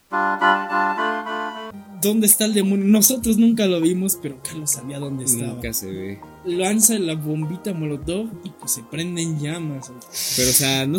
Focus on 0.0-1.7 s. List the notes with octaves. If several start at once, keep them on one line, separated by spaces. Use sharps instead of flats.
G3 D4 F4
G3 D4 F4 B5
A5
G3 D4 F4 A5
A5
A3 D4 F4 B5
C6
A3 D4 F4 B5
A3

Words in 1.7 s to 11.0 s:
dónde está el demonio. Nosotros nunca lo vimos, pero Carlos sabía dónde estaba. Nunca se ve. Lanza la bombita Molotov y pues se prenden llamas. Pero, o sea, no